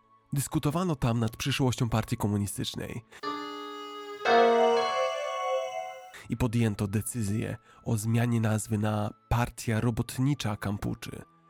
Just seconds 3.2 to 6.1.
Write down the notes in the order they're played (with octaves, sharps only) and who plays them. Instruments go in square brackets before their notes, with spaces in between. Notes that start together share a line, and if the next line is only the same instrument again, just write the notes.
[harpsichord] D4 [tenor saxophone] G#4
[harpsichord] A#3 F4 G#4 [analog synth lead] A#4 [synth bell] C5 E5 F#5 [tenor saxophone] D5
[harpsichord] G#5 [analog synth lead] C#6